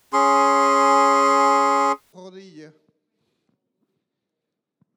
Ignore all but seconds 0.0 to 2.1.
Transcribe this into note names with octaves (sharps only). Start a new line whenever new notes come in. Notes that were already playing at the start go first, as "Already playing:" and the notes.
C#4 G#4 C6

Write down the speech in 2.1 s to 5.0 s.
rodillas.